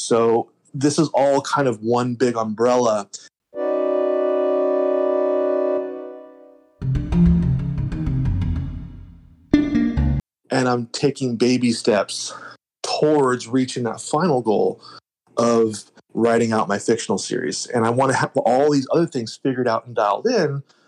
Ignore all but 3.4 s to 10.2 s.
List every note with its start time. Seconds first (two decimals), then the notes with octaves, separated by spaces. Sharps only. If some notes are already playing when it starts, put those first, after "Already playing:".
3.55 C#4 D#4 F#4 B4 D5
6.82 C3
6.95 D4
7.12 F3
7.26 D2
7.42 C3
7.59 C#3
7.78 G#2
7.92 D#2
8.06 C3
8.25 F#1
8.41 E2
8.56 C#3
9.54 D4
9.75 A#3
9.97 C#2